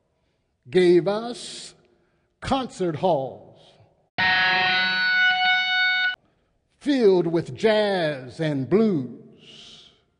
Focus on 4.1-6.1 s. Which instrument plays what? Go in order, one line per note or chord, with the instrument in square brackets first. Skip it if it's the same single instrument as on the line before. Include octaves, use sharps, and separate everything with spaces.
[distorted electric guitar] F#5 A#5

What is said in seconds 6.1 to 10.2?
filled with jazz and blues,